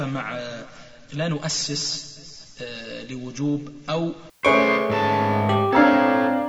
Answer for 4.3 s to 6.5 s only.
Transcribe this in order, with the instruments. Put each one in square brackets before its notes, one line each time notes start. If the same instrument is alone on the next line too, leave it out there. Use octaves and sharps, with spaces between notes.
[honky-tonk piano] A3 C#4 D7 [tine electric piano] G#4 B4 C#6 [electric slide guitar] C5 D5
[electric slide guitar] G#2 A4 A5
[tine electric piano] G4
[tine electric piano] C4 F5 [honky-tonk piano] D4 A#5 G#6 [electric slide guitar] A4 C#5